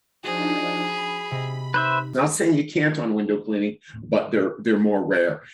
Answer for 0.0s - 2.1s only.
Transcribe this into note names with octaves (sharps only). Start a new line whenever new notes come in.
F3 D4 D#4 F#4 G#4 C5 A5
B5
C3 D#5
D#4 B4 C5 E5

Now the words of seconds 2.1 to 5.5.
Not saying you can't on window cleaning but they're they're more rare.